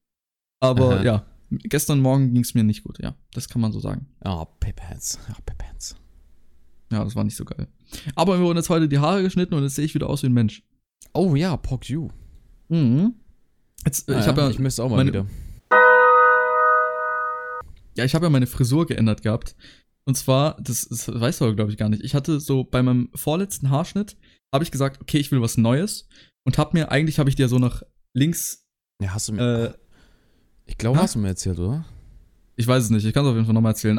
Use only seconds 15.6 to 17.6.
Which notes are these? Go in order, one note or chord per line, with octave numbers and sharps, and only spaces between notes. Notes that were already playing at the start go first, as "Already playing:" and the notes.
B4 D#5 A#5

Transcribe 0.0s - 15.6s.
Aber Aha. ja, gestern Morgen ging es mir nicht gut, ja. Das kann man so sagen. Ah, Piphands. Ah, Piphands. Ja, das war nicht so geil. Aber mir wurden jetzt heute die Haare geschnitten und jetzt sehe ich wieder aus wie ein Mensch. Oh ja, Pock You. Mhm. Jetzt, äh, Ah, ich habe ja, ich müsste auch mal meine- wieder.